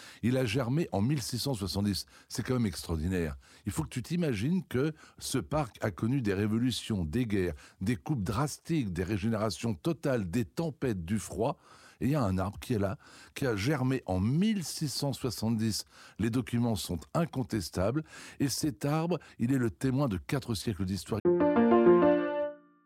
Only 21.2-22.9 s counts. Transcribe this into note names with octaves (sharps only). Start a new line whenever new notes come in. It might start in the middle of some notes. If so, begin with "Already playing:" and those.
F3
D4
A#3
F4
F3
D4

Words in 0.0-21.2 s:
Il a germé en 1670. C'est quand même extraordinaire. Il faut que tu t'imagines que ce parc a connu des révolutions, des guerres, des coupes drastiques, des régénérations totales, des tempêtes, du froid. Et il y a un arbre qui est là, qui a germé en 1670. Les documents sont incontestables. Et cet arbre, il est le témoin de quatre siècles d'histoire.